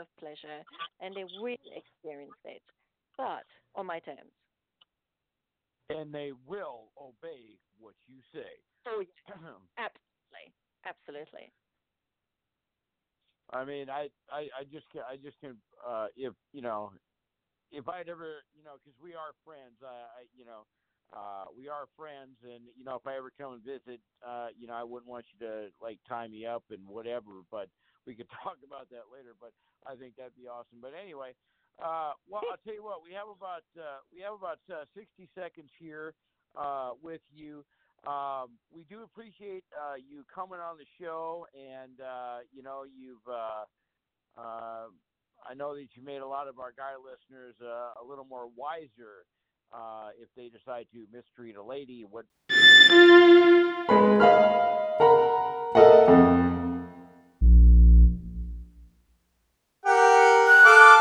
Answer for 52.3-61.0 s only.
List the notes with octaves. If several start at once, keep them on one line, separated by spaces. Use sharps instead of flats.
A6
F4
G#3 B4 B5
D#5 F5 B5 F6
A#4 F#5 A#5 B5
A4 A#4 D#5 E5 F#5
F2
A#1
G4 A#4 F#5
F#6
A4 F5 D6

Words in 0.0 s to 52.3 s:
of pleasure and they will experience it, but on my terms. And they will obey what you say. Oh, absolutely, absolutely. I mean, I, I, I just, can, I just can, uh, if you know, if I'd ever, you know, because we are friends, uh, I, you know, uh, we are friends, and you know, if I ever come and visit, uh, you know, I wouldn't want you to like tie me up and whatever, but we could talk about that later. But I think that'd be awesome. But anyway, uh, well, I'll tell you what, we have about, uh, we have about uh, sixty seconds here uh, with you. Um, we do appreciate uh, you coming on the show, and uh, you know you've. Uh, uh, I know that you made a lot of our guy listeners uh, a little more wiser uh, if they decide to mistreat a lady. What